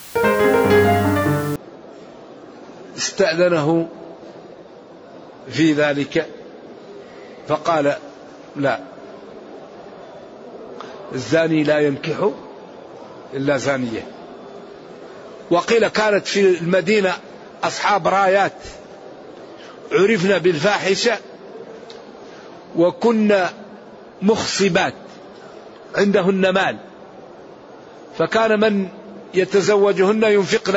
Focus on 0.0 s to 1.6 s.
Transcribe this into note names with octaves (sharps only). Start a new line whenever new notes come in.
A#4
G#3 C5
G#4
C4
A#4
G2
G#4
G#3 F5
D4
D5
D3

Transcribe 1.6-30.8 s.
استأذنه في ذلك. فقال لا. الزاني لا ينكح إلا زانية. وقيل كانت في المدينة أصحاب رايات. عرفنا بالفاحشة. وكنا مخصبات عندهن مال فكان من يتزوجهن ينفقن